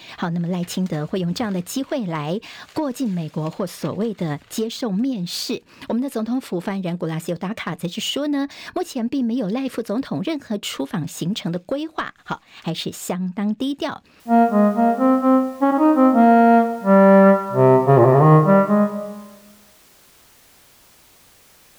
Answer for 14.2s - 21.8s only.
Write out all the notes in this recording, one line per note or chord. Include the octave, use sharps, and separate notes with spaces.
A#3
G#3
A#3
C4
C4
C#4
C#4
D#4
C4
A#3
G3
C3
C#3
A#2
C3
C#3
D#3
G3
G#3